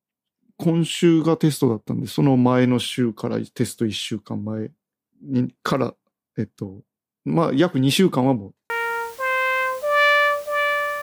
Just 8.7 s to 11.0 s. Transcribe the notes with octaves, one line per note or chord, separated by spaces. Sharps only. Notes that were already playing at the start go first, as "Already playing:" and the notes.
Already playing: A#4
C5
D5
D5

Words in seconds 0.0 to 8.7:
今週がテストだったんで、その前の週からテスト1週間前 にから、えっと、まあ、約2週間はもう